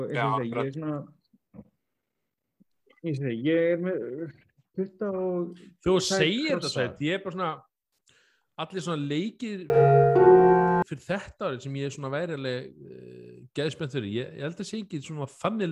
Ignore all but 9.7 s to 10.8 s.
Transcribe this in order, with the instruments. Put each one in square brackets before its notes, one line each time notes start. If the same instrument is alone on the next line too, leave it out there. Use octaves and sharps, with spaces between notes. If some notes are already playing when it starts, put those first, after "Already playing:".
Already playing: [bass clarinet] C#3 [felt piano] A#4
[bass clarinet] F3 [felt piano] F#4